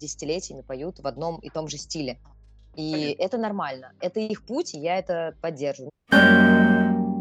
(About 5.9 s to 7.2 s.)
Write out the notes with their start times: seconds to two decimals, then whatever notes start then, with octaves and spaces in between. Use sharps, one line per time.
6.12 F#2 G3 G#3 A#3 C#4 G6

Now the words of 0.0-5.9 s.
десятилетиями поют в одном и том же стиле. И Конечно. это нормально. Это их путь, и я это поддерживаю.